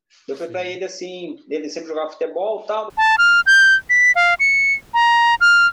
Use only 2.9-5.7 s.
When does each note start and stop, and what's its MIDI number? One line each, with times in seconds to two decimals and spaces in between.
2.97 3.16 81
3.18 3.41 89
3.46 3.75 91
3.90 4.12 95
4.15 4.34 77
4.40 4.73 97
4.94 5.35 82
5.41 5.67 89